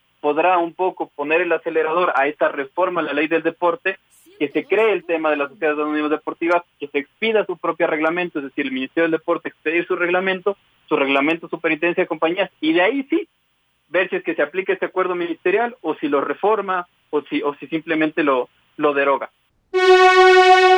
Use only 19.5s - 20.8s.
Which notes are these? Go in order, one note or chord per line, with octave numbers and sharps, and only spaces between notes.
F#4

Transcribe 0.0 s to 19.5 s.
podrá un poco poner el acelerador a esta reforma a la ley del deporte, que se cree el tema de las sociedades anónimas deportivas, que se expida su propio reglamento, es decir, el Ministerio del Deporte expedir su reglamento, su reglamento superintendencia de compañías, y de ahí sí, ver si es que se aplica este acuerdo ministerial o si lo reforma o si, o si simplemente lo, lo deroga.